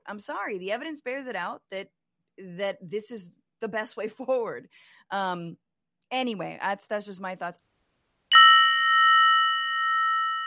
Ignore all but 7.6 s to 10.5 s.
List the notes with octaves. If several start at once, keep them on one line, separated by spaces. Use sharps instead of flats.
E6 A#6 F#7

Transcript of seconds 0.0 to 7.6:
I'm sorry, the evidence bears it out that that this is the best way forward. Um, anyway, that's that's just my thoughts.